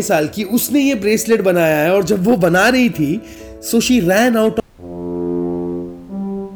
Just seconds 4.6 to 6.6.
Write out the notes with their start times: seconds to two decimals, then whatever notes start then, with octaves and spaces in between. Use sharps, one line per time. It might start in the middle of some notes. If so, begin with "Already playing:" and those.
4.80 F2
6.10 G3